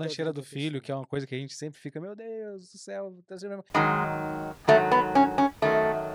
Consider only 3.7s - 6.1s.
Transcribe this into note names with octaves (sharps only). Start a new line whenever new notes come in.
G#2 D#3 F#3 G#3
G#2 D#3 F#3 A3
B3
C#4
C#4
F#2 D#3 F#3 A3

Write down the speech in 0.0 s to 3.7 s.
A lancheira do filho, que é uma coisa que a gente sempre fica, meu Deus do céu, tá